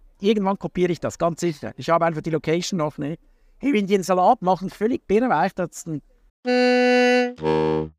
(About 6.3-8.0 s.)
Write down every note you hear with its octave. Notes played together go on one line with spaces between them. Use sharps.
B3
D#2